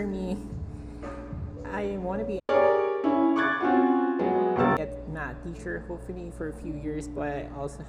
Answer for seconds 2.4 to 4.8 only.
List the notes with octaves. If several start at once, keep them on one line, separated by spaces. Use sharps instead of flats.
G4 G#4 A#4 C#5 D5
C#4 E4
C#6 D6 F#6 G#6 A6
C4 C#4 F4 F#4
F#3 G#3 B3
G1 C#2 A#3 E6 A6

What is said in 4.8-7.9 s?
a math teacher hopefully for a few years, but I also